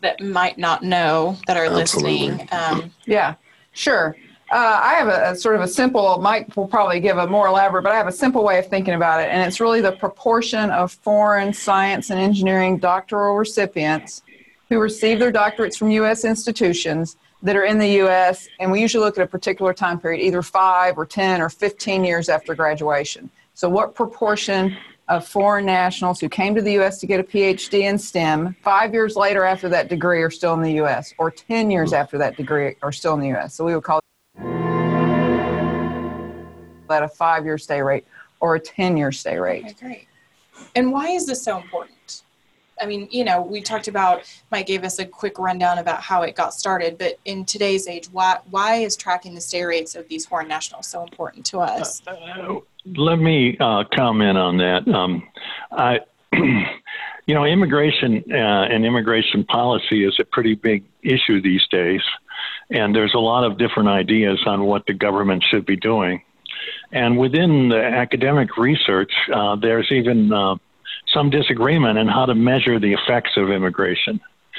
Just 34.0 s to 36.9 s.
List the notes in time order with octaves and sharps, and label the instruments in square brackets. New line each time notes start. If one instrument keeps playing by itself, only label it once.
[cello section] E2 B2 A3 F4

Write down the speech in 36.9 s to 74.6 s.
that a five year stay rate or a 10 year stay rate. Okay, great. And why is this so important? I mean, you know, we talked about, Mike gave us a quick rundown about how it got started, but in today's age, why, why is tracking the stay rates of these foreign nationals so important to us? Uh, uh, let me uh, comment on that. Um, I, you know, immigration uh, and immigration policy is a pretty big issue these days, and there's a lot of different ideas on what the government should be doing. And within the academic research, uh, there's even uh, some disagreement on how to measure the effects of immigration.